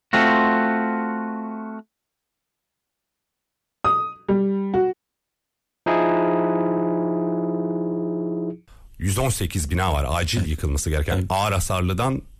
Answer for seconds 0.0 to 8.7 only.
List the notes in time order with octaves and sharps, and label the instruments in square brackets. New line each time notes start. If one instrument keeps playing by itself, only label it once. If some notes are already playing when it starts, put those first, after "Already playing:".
[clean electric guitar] A3 C4 F4 F#4
[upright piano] D#6
G3
F#4
[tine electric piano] F3 D#4 E4 G#4